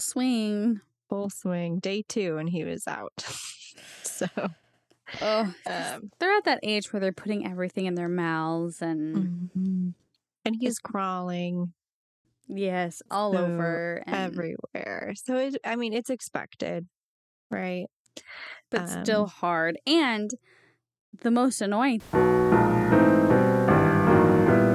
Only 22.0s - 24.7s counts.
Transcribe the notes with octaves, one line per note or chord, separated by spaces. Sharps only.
B1 B2 F#3
B1 A#2 F3 G#3
G#2 E3 A3 C4 D#4
B2 G3 C4
G#1 G2 E3 G3
A1 G2 D#3 F#3 A#3
A#2 G3 B3 E4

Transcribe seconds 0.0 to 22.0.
swing. Full swing. Day two, and he was out. so, Oh, um, they're at that age where they're putting everything in their mouths and mhm. and he's crawling yes, all So, over and everywhere. So, it, I mean, it's expected, right? but still Um, hard. And the most annoying